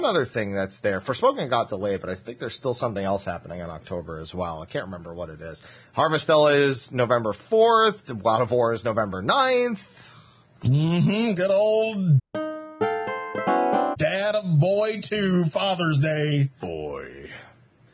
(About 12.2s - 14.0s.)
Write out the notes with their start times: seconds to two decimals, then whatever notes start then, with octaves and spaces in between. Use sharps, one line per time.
12.35 D#4
12.81 A4 F5 G5
13.07 C5
13.35 C5 E5
13.47 B3 C#4 E4 F#4
13.73 C4 D4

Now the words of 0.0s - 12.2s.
other thing that's there. Forspoken got delayed, but I think there's still something else happening in October as well. I can't remember what it is. Harvestella is November 4th. God of War is November 9th. Mm-hmm. Good old